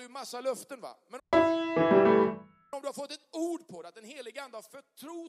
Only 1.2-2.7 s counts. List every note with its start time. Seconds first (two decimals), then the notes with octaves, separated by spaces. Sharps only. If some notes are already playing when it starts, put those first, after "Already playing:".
1.33 E4
1.76 E3
1.91 G3
2.05 A3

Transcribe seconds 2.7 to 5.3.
om du har fått ett ord på det, att den helige ande har fött tro